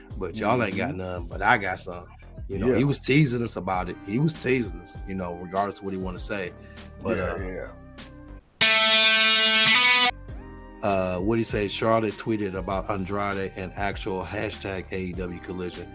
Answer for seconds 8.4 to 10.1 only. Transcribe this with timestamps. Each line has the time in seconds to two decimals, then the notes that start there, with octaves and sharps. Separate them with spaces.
8.62 A3
9.67 A3
9.75 B3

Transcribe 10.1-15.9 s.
uh, uh, what he say? Charlotte tweeted about Andrade and actual hashtag AEW collision.